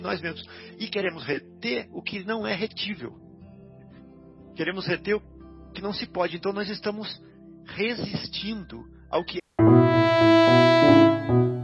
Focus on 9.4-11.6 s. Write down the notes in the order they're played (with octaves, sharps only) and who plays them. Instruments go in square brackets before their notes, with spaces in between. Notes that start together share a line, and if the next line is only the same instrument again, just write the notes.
[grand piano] A2
[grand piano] B2 [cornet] E4
[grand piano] A2
A2
B2
D3
A2 C#3
B2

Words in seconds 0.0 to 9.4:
nós mesmos e queremos reter o que não é retível. Queremos reter que não se pode. Então nós estamos resistindo ao que